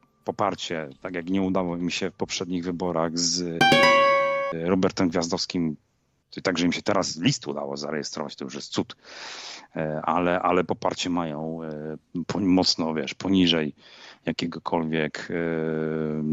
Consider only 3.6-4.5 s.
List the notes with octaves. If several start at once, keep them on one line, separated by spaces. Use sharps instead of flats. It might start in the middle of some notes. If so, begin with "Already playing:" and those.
G5
C#5
B5